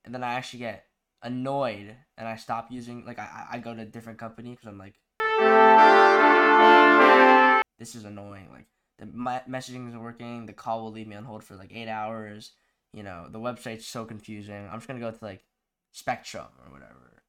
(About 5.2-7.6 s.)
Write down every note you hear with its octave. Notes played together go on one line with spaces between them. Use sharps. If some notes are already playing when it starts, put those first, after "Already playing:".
Already playing: A4
A3 C4 G4
A3 D4 F4 G4
A3 D4 F4 A4
A3 D4 F4
C4 G4 A4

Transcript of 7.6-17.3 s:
this is annoying. Like the me- messaging isn't working. The call will leave me on hold for like eight hours. You know, the website's so confusing. I'm just gonna go to like spectrum or whatever.